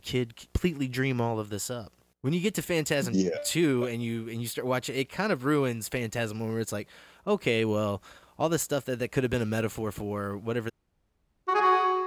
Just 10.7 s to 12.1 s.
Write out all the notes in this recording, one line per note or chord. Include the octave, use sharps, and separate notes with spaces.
F#4
G#4
F#4